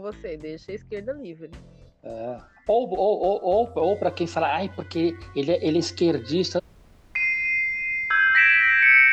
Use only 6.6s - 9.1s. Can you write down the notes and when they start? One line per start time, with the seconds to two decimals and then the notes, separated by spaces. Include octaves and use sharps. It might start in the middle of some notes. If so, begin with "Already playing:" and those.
7.15 C7 D#7
8.10 E6 G6 G#6
8.35 A#6 B6 D7 E7
8.82 C#7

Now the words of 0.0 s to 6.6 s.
você. Deixa a esquerda livre. É. Ou, ou, ou, ou, ou para quem fala, ai, porque ele é, ele é esquerdista.